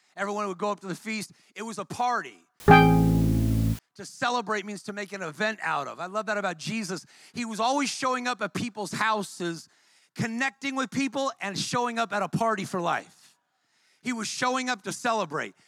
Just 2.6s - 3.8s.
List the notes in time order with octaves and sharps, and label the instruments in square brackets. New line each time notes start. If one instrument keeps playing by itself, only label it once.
[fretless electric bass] A1 E3 C4 [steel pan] G#4 G5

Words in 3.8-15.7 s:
To celebrate means to make an event out of. I love that about Jesus. He was always showing up at people's houses, connecting with people, and showing up at a party for life. He was showing up to celebrate.